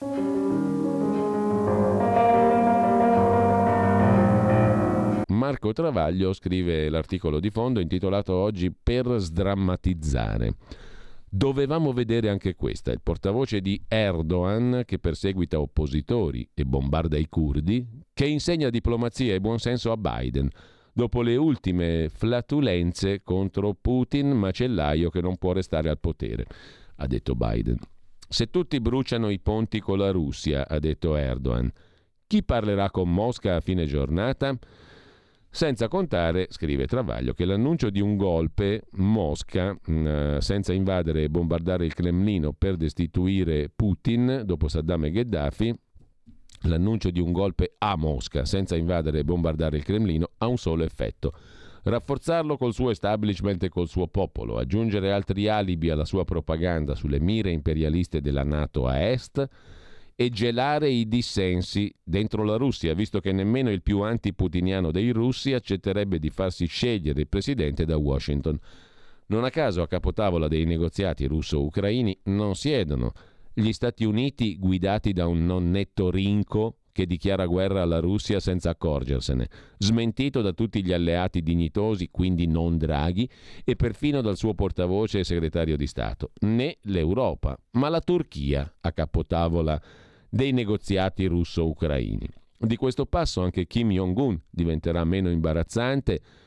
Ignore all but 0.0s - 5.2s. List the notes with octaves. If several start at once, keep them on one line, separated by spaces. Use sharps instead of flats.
C#4
G3
G3
D#3
D#3
C#4
G#3
G#3
G#3
G2
G#1
G#1
A#3
A#3
G3
A#3
A#3
G3
A#3
G1
A#3
A#3
G2
G2
A#1
A#1
G#2
A#1
A#1
G#2
G2